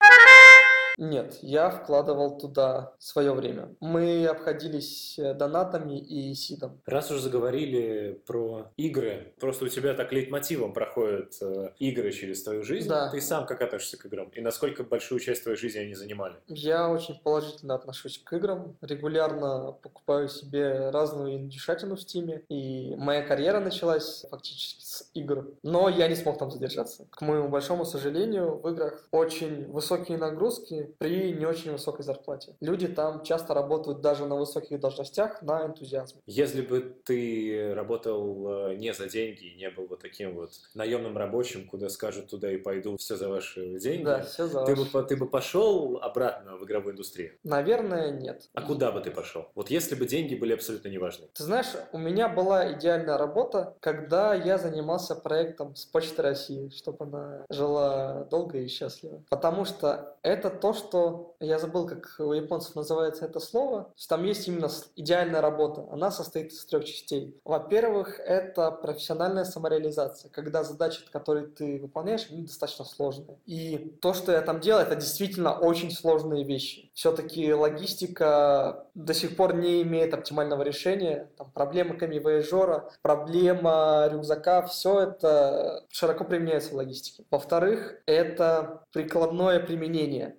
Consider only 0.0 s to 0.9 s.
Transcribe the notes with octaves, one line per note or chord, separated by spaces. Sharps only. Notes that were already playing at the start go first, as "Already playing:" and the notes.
G#5
B4
A#4
C5